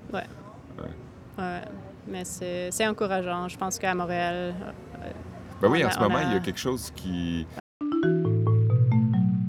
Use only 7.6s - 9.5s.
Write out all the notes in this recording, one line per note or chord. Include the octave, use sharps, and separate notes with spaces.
D4
E4
E3 F#4
A2
A2
B2
A3
F#3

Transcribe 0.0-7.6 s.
ouais. Ouais. Mais c'est encourageant. Je pense qu'à Montréal, euh, Ben oui, en ce moment, a- il y a quelque chose qui.